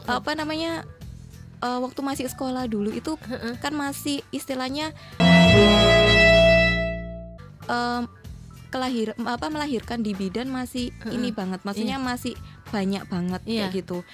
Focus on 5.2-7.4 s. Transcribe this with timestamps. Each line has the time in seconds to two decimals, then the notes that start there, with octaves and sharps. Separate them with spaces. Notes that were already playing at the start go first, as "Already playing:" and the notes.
Already playing: F2 E3 A#3 E5
5.47 A#1 A#2 G#3
6.05 A#1 E5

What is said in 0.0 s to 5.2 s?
apa namanya eh, waktu masih sekolah dulu itu kan masih istilahnya